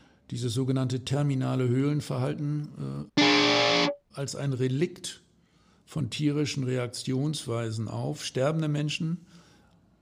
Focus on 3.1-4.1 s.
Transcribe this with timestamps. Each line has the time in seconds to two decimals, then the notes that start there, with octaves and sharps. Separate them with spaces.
3.18 D4 G#4